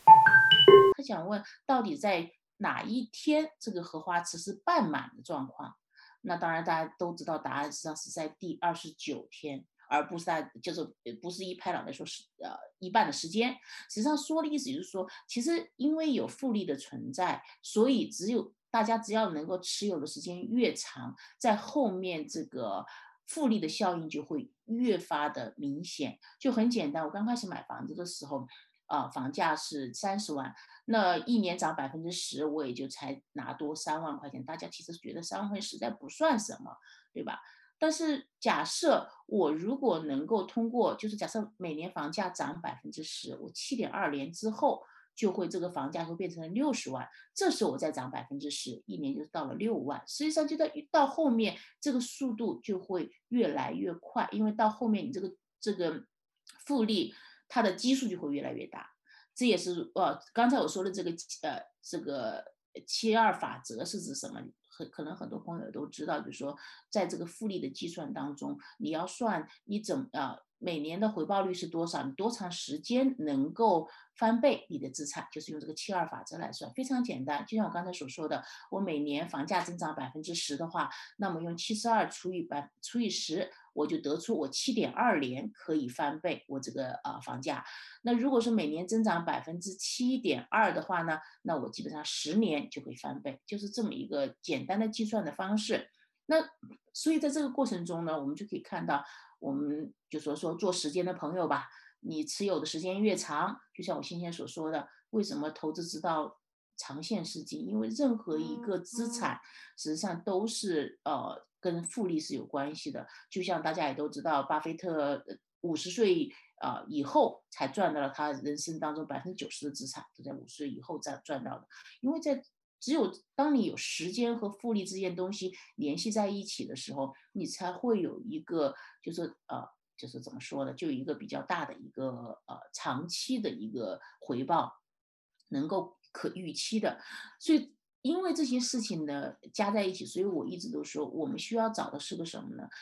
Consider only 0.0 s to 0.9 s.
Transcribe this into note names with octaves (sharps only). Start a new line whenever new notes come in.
A5
G6
F#7
G4